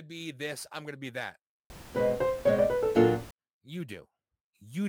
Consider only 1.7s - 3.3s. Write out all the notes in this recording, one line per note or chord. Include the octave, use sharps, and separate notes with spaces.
B2 G#3 C4 B4
C5
B2 G#3 C4 C#5
D5
B4
A4
A#2 F#3 A#3 D4 F4 A4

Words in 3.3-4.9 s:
You do. You